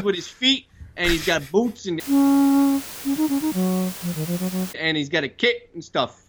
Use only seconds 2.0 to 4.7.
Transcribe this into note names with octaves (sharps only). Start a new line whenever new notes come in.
C#4
C#4
D#4
C#4
D#4
F#3
F3
D#3
F3
F#3
F#3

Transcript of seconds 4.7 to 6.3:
and he's got a kit and stuff.